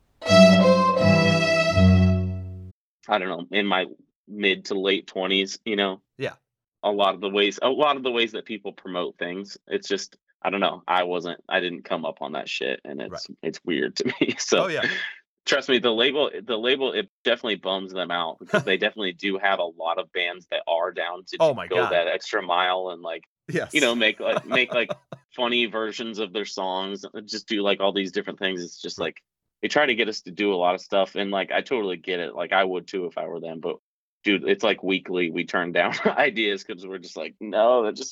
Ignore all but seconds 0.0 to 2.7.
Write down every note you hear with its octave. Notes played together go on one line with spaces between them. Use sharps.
G2 F#3 E5
C5
G2 E3 E5
F#2 F#3